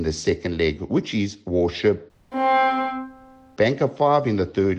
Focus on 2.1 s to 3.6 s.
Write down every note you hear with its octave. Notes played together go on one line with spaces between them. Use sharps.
C4